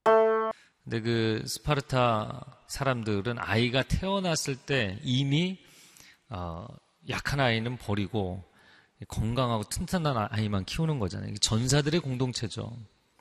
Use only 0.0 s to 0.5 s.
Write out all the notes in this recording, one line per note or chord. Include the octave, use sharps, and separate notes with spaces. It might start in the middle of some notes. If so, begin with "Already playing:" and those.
A3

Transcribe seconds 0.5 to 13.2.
근데 그 스파르타 사람들은 아이가 태어났을 때 이미 어, 약한 아이는 버리고 건강하고 튼튼한 아이만 키우는 거잖아요. 전사들의 공동체죠.